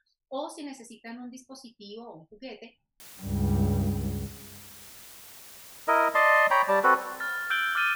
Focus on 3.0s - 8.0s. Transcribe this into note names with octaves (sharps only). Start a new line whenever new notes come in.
C#2 G2
E4 A#4 D#5
D5 D#5 A5 C6
C#5 G5 A#5 B5
G3 D5 A5
C4 F#4 A4 B4
F6 A6
E6 F#6 G6 D7 F#7 G7
D6 F6 A6 D#7 G7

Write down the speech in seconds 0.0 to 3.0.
o si necesitan un dispositivo o un juguete,